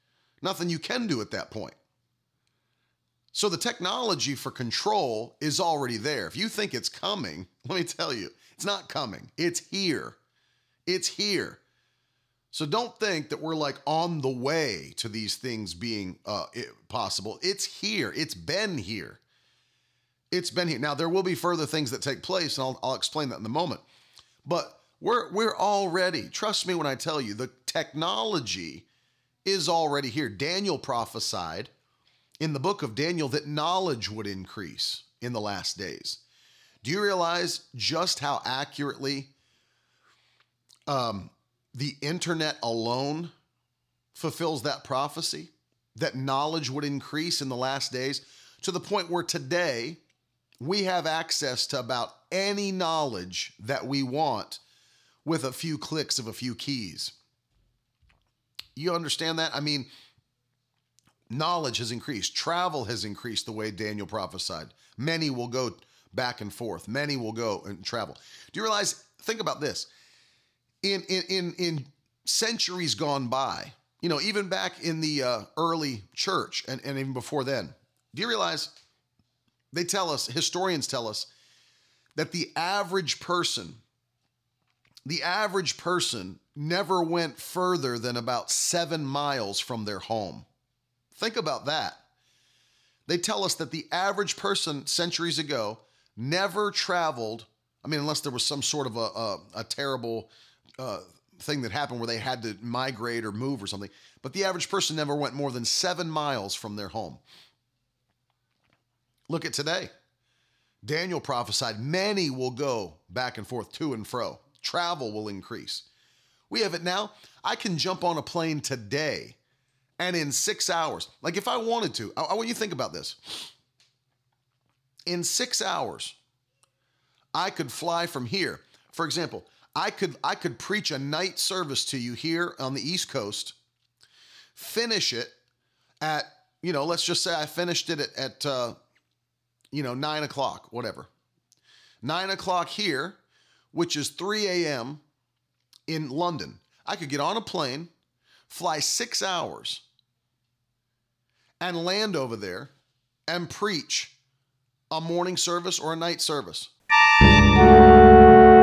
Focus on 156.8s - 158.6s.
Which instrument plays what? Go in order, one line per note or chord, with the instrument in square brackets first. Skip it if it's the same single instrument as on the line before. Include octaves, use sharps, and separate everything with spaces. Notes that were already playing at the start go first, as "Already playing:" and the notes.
[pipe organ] A5 A#5 D6
[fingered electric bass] C#2 G2
[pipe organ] A3 F#4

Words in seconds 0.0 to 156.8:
Nothing you can do at that point. So the technology for control is already there. If you think it's coming, let me tell you, it's not coming. It's here. It's here. So don't think that we're like on the way to these things being uh, possible. It's here. It's been here. It's been here. Now there will be further things that take place, and I'll, I'll explain that in a moment. But we're we're already. Trust me when I tell you, the technology is already here. Daniel prophesied in the book of Daniel that knowledge would increase in the last days. Do you realize just how accurately um, the internet alone fulfills that prophecy? That knowledge would increase in the last days to the point where today we have access to about any knowledge that we want with a few clicks of a few keys. You understand that? I mean, Knowledge has increased. Travel has increased the way Daniel prophesied. Many will go back and forth. Many will go and travel. Do you realize? Think about this. In in in, in centuries gone by, you know, even back in the uh, early church and, and even before then, do you realize they tell us, historians tell us, that the average person, the average person never went further than about seven miles from their home. Think about that. They tell us that the average person centuries ago never traveled, I mean, unless there was some sort of a, a, a terrible uh, thing that happened where they had to migrate or move or something, but the average person never went more than seven miles from their home. Look at today. Daniel prophesied many will go back and forth to and fro. Travel will increase. We have it now. I can jump on a plane today and in six hours, like if I wanted to, I, I want you to think about this. In six hours, I could fly from here. For example, I could I could preach a night service to you here on the East Coast, finish it at you know let's just say I finished it at, at uh, you know nine o'clock, whatever, nine o'clock here, which is three a.m. in London. I could get on a plane, fly six hours, and land over there and preach a morning service or a night service.